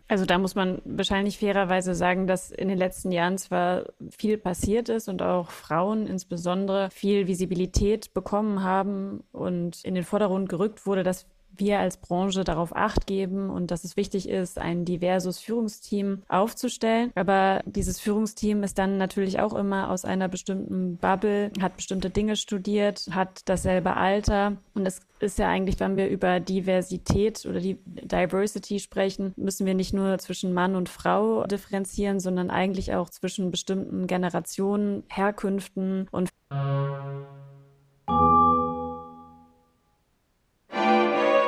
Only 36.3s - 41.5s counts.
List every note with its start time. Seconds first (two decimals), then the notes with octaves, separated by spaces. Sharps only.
36.51 C#3
38.08 E2 B3 G#5 D6
40.72 A3 D4 F4 B4 D5 G5
41.13 D4 B4 C#5 D#5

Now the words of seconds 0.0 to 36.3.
Also da muss man wahrscheinlich fairerweise sagen, dass in den letzten Jahren zwar viel passiert ist und auch Frauen insbesondere viel Visibilität bekommen haben und in den Vordergrund gerückt wurde, dass wir als Branche darauf acht geben und dass es wichtig ist, ein diverses Führungsteam aufzustellen. Aber dieses Führungsteam ist dann natürlich auch immer aus einer bestimmten Bubble, hat bestimmte Dinge studiert, hat dasselbe Alter. Und es ist ja eigentlich, wenn wir über Diversität oder die Diversity sprechen, müssen wir nicht nur zwischen Mann und Frau differenzieren, sondern eigentlich auch zwischen bestimmten Generationen, Herkünften und